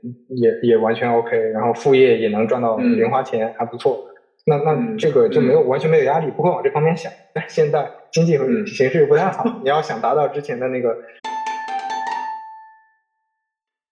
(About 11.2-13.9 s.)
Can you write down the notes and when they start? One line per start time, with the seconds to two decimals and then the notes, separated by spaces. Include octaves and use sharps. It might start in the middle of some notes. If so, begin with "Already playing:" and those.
11.24 A5
11.46 A5
11.68 G5
11.79 G5
11.90 A5
12.07 A#5
12.11 A5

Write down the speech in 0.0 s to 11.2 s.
也也完全 OK，然后副业也能赚到零花钱，还不错。那那这个就没有完全没有压力，不会往这方面想。但现在经济形势又不太好，你要想达到之前的那个